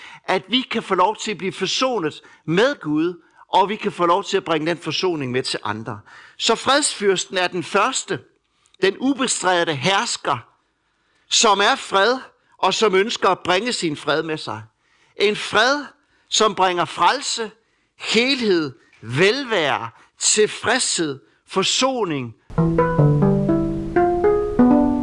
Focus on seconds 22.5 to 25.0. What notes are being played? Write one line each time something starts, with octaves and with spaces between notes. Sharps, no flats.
E3
B4
D3
G3
E4
F4
G#4
B3
D4